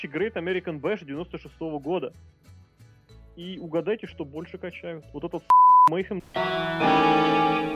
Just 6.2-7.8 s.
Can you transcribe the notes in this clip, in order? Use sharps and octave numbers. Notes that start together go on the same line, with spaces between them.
E3 F#3 E5
D#3 G3 A3 C#4 G5 G#5 D6